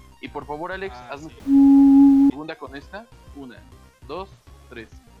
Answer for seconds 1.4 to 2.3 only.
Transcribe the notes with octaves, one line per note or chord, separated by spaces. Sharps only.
C#4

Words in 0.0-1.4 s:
Y por favor Alex, Ah, hazme sí.